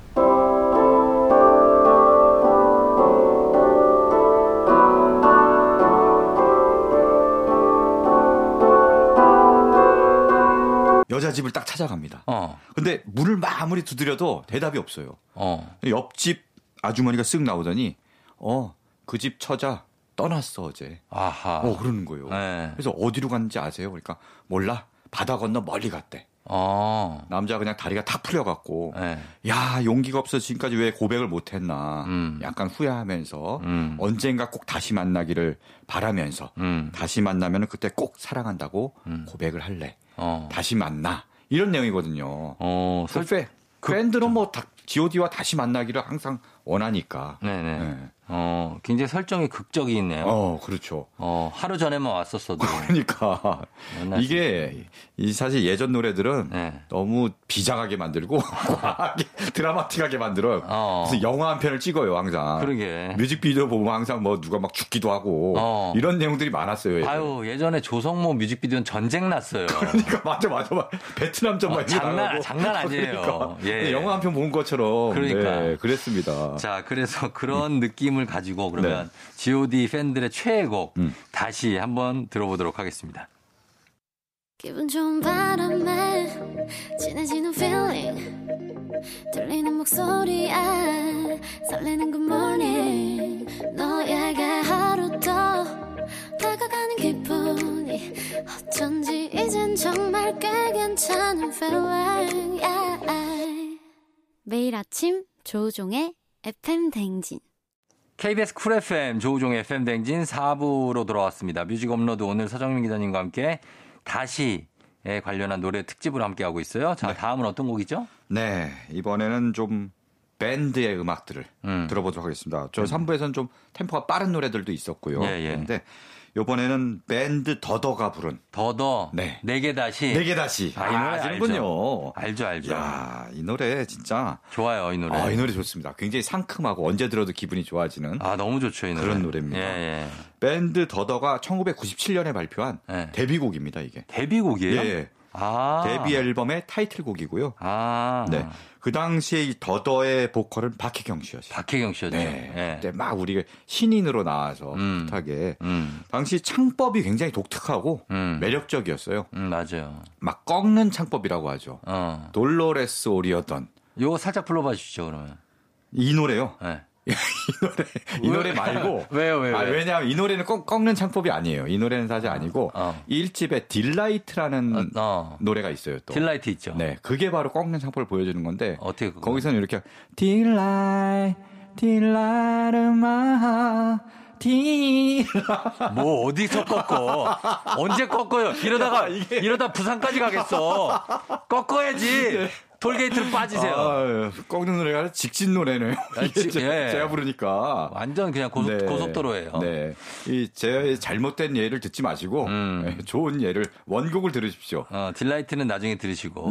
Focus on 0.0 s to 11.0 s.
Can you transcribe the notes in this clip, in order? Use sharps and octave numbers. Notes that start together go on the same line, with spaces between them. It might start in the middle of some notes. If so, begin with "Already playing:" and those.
G3 C4 E4
C4 E4 A4
A3 D4 G4
A3 D4 G4
B3 D4 G4
F#3 A3 C4
A3 D4 G4
E4 A4 E5
F#3 B3 E4
A3 D4 A4
F#3 A3 E4 A4
E4 G4 C5
D4 A4 D5
A3 D4 G4
A3 C4 F#4
A3 C4 F#4 A4
B3 E4 G4
B3 F#4 C5
B3 F#4 C5
F#4 C5